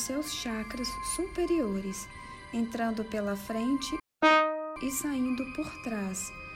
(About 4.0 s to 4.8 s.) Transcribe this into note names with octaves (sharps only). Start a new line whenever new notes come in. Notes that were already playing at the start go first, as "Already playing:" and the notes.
D#4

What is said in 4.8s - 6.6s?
e saindo por trás,